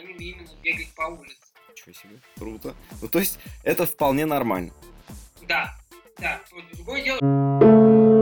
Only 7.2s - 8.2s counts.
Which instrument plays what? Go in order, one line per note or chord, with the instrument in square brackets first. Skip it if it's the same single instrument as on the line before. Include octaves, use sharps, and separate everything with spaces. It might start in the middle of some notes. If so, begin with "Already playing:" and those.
Already playing: [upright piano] C#3
A3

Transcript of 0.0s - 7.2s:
именно бегать по улице. Ничего себе, круто. Ну, то есть, это вполне нормально. Да, да. Другое дело,